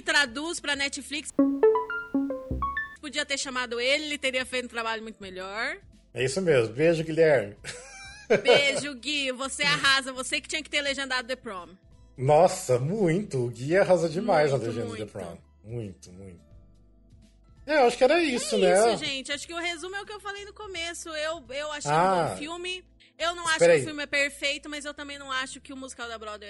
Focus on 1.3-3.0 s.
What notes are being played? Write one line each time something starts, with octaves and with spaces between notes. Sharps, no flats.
C#4
A4
B5
F6
C#4
C5
C2
C#6
A6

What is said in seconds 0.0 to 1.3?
traduz pra Netflix,